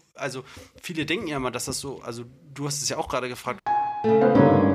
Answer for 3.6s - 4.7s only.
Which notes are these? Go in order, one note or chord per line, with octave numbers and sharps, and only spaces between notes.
G#5
C#3 A3
B3 C5 F5
G2 D3 G#3 A#3 C#4 D#4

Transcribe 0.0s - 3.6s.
also viele denken ja immer, dass das so, also du hast es ja auch gerade gefragt,